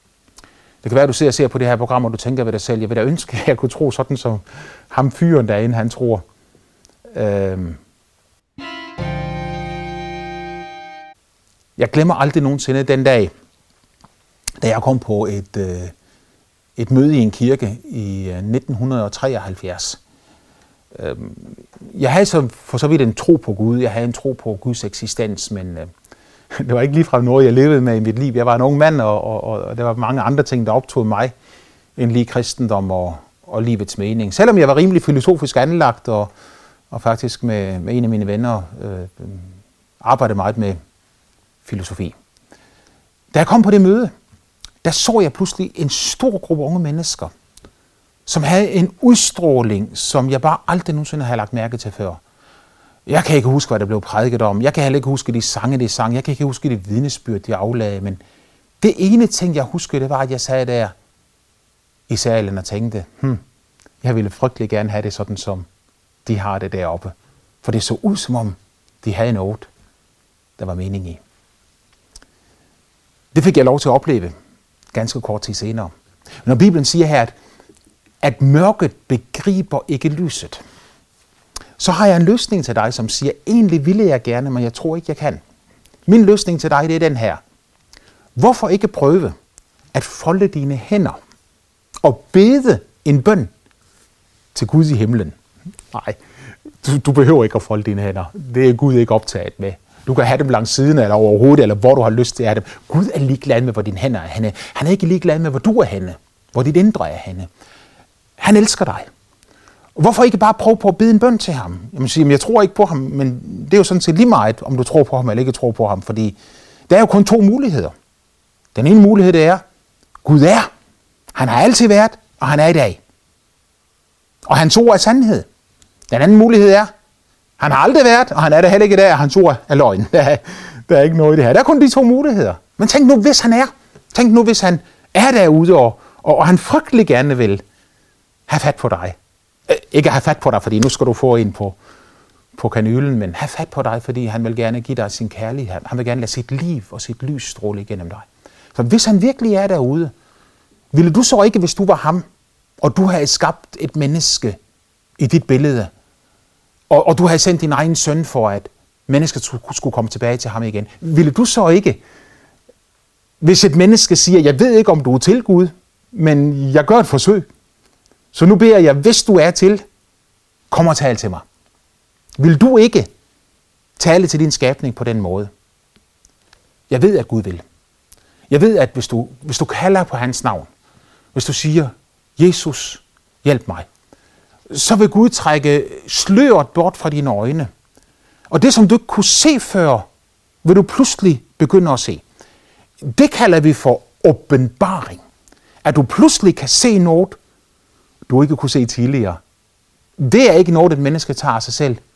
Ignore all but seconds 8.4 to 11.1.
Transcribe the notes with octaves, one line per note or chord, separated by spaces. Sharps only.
C#4 E4 F4
B1 A2 D3 F3 D#4 G5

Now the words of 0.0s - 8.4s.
Det kan være, at du ser og ser på det her program, og du tænker ved dig selv, jeg vil da ønske, at jeg kunne tro sådan, som ham fyren derinde, han tror. Øhm,